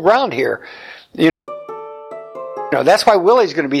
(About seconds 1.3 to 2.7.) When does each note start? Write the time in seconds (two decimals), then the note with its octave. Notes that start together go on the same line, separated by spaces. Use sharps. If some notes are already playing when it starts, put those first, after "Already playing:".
1.48 D5
1.69 A4
2.11 E5
2.35 C5
2.56 G#4